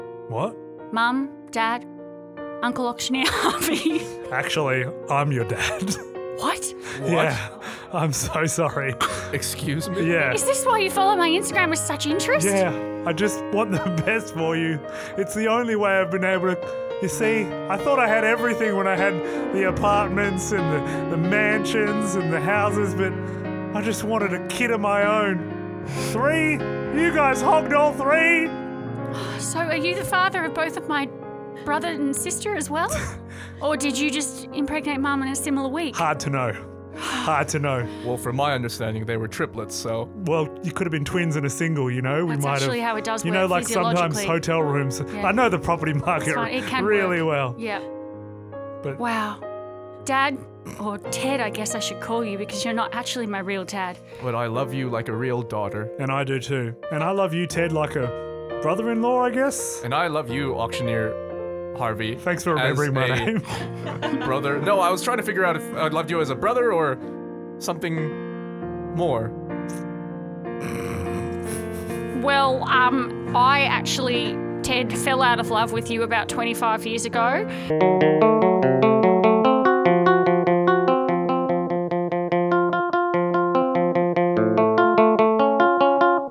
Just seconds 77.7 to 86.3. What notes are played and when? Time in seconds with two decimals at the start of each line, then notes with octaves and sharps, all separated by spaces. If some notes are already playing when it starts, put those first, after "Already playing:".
Already playing: D#3
77.81 F#3
78.01 D#3
78.22 A3
78.42 F#3
78.63 C3
78.83 A3
79.03 F#3
79.24 A3
79.45 C4
79.65 F#4
79.85 F3
80.06 F#4
80.26 F3
80.47 F3
80.68 F#4
80.88 C4
81.09 F3
81.29 C4
81.49 F3
81.70 F3
81.91 F3
82.12 F3
82.32 F3
82.52 F4
82.73 F4
82.93 F4
83.14 F3
83.34 F4
83.55 C4
83.75 F3
83.95 F3
84.16 F3
84.37 A2
84.58 A3
84.78 F4
84.98 A3
85.19 A3
85.39 C#4
85.60 F4
85.81 C#4
86.01 F4